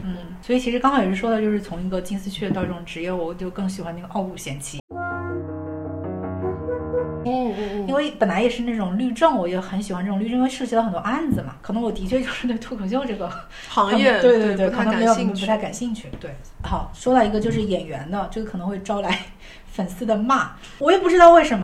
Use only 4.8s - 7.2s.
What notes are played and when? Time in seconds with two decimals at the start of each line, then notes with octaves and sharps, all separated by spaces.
4.91 F#2 F4
5.10 F#2
5.29 D#3
5.48 D#3
5.66 D#3
5.85 F#2
6.04 F#3
6.23 F#2
6.42 D#2 F#4
6.60 D#3
6.67 B4
6.79 D#2
6.92 B4
6.98 D#2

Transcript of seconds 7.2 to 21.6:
嗯嗯嗯。因为本来也是那种律政，我也很喜欢这种律政，因为涉及到很多案子嘛。可能我的确就是对脱口秀这个。行业对对对，可能没有不太感兴趣。对，好，说到一个就是演员的，这个可能会招来粉丝的骂，我也不知道为什么。